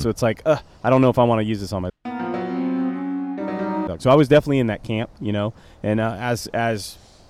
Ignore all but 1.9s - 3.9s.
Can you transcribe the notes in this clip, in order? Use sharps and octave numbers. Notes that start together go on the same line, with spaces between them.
A#3 B3
F3
F#3
B3
C4
C#4
G3 D#4
F#3
G3